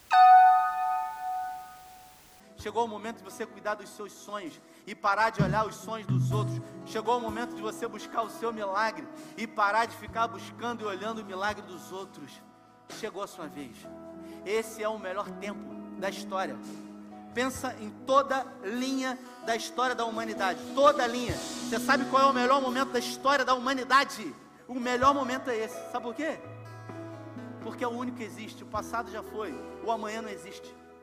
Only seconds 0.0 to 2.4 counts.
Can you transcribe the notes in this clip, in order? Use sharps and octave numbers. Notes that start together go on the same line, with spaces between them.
F#5 A5 D#6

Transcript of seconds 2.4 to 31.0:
Chegou o momento de você cuidar dos seus sonhos e parar de olhar os sonhos dos outros. Chegou o momento de você buscar o seu milagre e parar de ficar buscando e olhando o milagre dos outros. Chegou a sua vez. Esse é o melhor tempo da história pensa em toda linha da história da humanidade, toda linha. Você sabe qual é o melhor momento da história da humanidade? O melhor momento é esse. Sabe por quê? Porque é o único que existe. O passado já foi. O amanhã não existe.